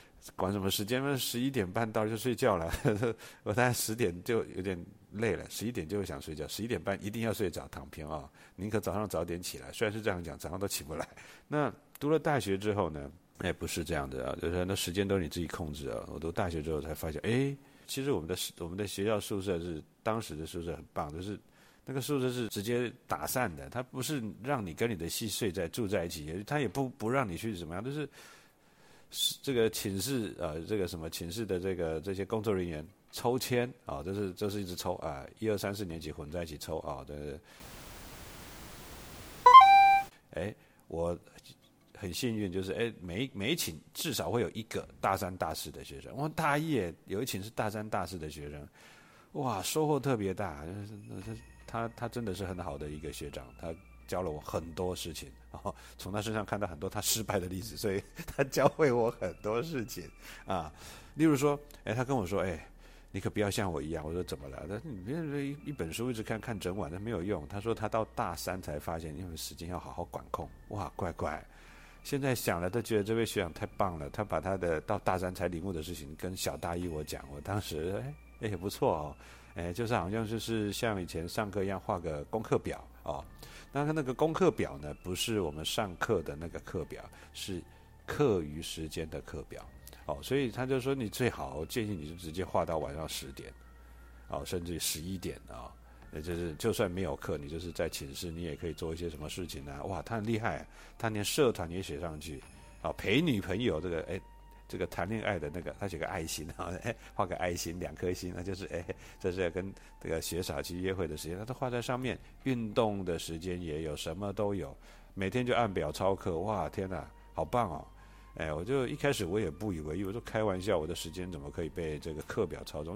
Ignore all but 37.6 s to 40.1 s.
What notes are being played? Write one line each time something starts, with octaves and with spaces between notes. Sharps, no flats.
B5
C6
G5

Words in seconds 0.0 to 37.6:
管什么时间嘛？十一点半到就睡觉了。我大概十点就有点累了，十一点就想睡觉。十一点半一定要睡着，躺平啊！宁可早上早点起来。虽然是这样讲，早上都起不来。那读了大学之后呢？哎，不是这样的啊，就是那时间都是你自己控制啊。我读大学之后才发现，哎，其实我们的我们的学校宿舍是当时的宿舍很棒，就是那个宿舍是直接打散的，它不是让你跟你的系睡在住在一起，它也不不让你去怎么样，就是。这个寝室呃，这个什么寝室的这个这些工作人员抽签啊，这是这是一直抽啊，一二三四年级混在一起抽啊，对对，